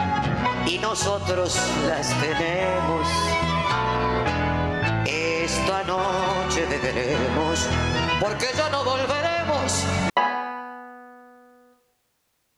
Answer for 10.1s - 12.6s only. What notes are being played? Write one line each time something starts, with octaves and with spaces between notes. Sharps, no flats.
B3 G#5 B5